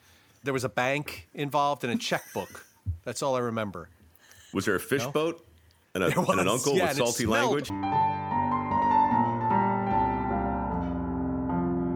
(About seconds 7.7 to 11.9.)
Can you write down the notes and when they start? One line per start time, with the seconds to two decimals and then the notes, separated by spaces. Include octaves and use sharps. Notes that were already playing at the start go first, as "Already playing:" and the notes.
Already playing: G2
7.83 G5
7.92 D3 A5
8.31 G1 A#5
8.51 C6
8.71 G1 A#5
8.82 A#5
8.91 A5
9.04 A5
9.11 A#2 A#5
9.41 A5
9.50 G3 A#5
9.87 G5
9.90 C2 A5
10.24 G5
10.30 C2 F5
10.69 F2
11.09 C3
11.49 F3